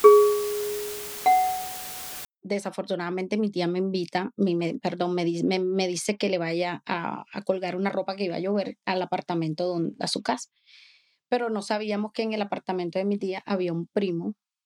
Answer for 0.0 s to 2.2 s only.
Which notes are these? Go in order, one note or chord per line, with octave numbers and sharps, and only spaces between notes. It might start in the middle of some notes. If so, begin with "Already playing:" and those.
G#4
F#5